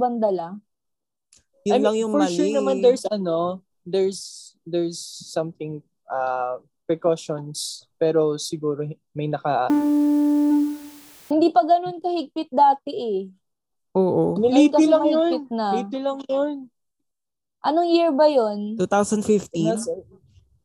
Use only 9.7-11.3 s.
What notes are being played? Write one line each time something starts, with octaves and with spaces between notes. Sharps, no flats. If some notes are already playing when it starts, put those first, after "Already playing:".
Already playing: D4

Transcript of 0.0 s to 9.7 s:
bandala. Yun I mean, lang yung for mali. sure naman there's ano, there's there's something uh precautions pero siguro may naka